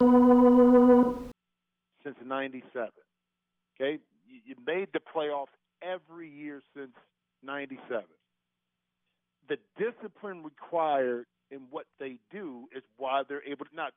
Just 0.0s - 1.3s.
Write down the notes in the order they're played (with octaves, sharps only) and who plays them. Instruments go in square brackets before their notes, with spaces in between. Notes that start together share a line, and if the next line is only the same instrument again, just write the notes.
[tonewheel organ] B3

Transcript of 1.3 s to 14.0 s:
since '97. Okay, you, you made the playoffs every year since '97. The discipline required in what they do is why they're able to not.